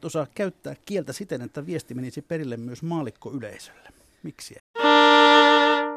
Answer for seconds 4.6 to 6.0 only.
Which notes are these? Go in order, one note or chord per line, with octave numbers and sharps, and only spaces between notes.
D4 A#4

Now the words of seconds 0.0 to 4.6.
osaa käyttää kieltä siten, että viesti menisi perille myös maalikkoyleisölle. Miksi